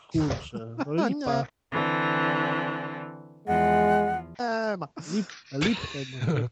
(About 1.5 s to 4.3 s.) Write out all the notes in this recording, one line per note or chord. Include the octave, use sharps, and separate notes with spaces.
D3 E3 C4
E2 F3 G#3 F#5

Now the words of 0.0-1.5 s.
kurczę, no lipa,